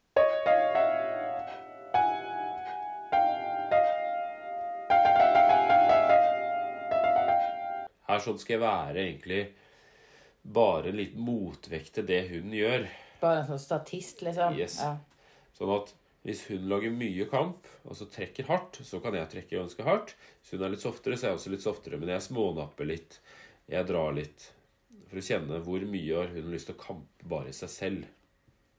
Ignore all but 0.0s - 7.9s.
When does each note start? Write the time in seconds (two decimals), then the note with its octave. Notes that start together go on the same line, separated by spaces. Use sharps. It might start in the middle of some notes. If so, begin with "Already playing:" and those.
0.16 C#5 D#5
0.46 D#5 F5
0.75 E5 F#5
1.94 F#5 G#5
3.12 F5 G5
3.71 D#5 F5
4.90 F5 G5
5.05 F5 G5
5.16 F5
5.20 E5 F#5
5.35 F5 G5
5.49 F#5 G#5
5.70 F5 G5
5.89 E5 F#5
6.09 D#5 F5
6.91 E5
7.04 F5
7.16 F#5
7.28 F5 G5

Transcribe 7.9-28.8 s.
Her sånn skal jeg være egentlig bare en liten motvekt til det hunden gjør. Bare en sånn statist, liksom. Yes. Ja. Sånn at hvis hun lager mye kamp, altså trekker hardt, så kan jeg trekke ganske hardt. Hvis hun er litt softere, så er jeg også litt softere. Men jeg smånapper litt. Jeg drar litt. For å kjenne hvor mye har hun lyst til å kampe bare i seg selv.